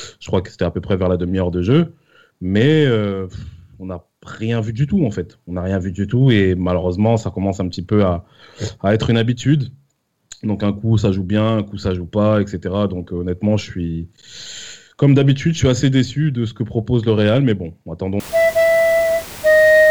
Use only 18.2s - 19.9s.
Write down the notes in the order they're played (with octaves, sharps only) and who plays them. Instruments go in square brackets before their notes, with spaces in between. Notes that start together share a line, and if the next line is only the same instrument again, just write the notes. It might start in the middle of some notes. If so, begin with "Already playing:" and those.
[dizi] E5
E5
D#5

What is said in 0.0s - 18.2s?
je crois que c'était à peu près vers la demi-heure de jeu. Mais on n'a rien vu du tout en fait. On n'a rien vu du tout et malheureusement ça commence un petit peu à, être une habitude. Donc un coup ça joue bien, un coup ça joue pas, etc. Donc honnêtement je suis comme d'habitude je suis assez déçu de ce que propose le Real, mais bon attendons